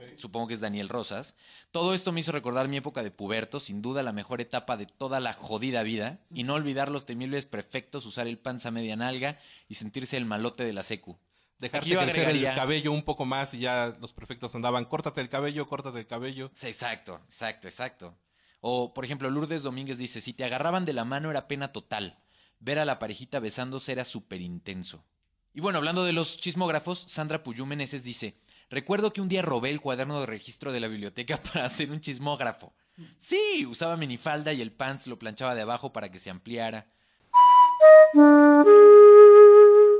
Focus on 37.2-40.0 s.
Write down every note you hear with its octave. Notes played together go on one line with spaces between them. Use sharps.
B5
D#5
D4
G#4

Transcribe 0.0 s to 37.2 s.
supongo que es Daniel Rosas. Todo esto me hizo recordar mi época de puberto, sin duda la mejor etapa de toda la jodida vida, y no olvidar los temibles perfectos, usar el panza media nalga y sentirse el malote de la secu. Dejarte crecer el agregaría- cabello un poco más y ya los perfectos andaban, córtate el cabello, córtate el cabello. Sí, Exacto, exacto, exacto. O, por ejemplo, Lourdes Domínguez dice, si te agarraban de la mano era pena total. Ver a la parejita besándose era súper intenso. Y bueno, hablando de los chismógrafos, Sandra Puyú Meneses dice, recuerdo que un día robé el cuaderno de registro de la biblioteca para hacer un chismógrafo. Sí, usaba minifalda y el pants lo planchaba de abajo para que se ampliara.